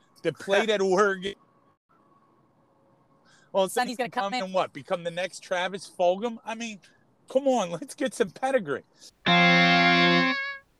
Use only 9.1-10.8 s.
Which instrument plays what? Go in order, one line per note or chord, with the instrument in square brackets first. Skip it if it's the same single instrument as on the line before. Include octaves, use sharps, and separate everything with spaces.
[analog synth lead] F3 [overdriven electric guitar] C4 [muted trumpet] C#5 [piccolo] F5